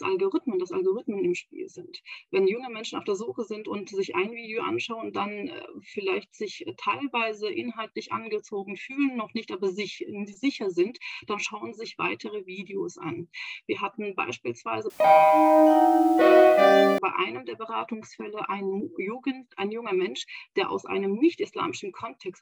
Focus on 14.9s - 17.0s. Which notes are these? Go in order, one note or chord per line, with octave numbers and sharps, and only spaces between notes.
D#5 G5 B5
D#4
E4 F#5
F#4 B4 D#5 F5
G3 C#4 G4 D5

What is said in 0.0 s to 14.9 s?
Algorithmen, dass Algorithmen im Spiel sind. Wenn junge Menschen auf der Suche sind und sich ein Video anschauen, dann äh, vielleicht sich teilweise inhaltlich angezogen fühlen, noch nicht aber sich sicher sind, dann schauen sich weitere Videos an. Wir hatten beispielsweise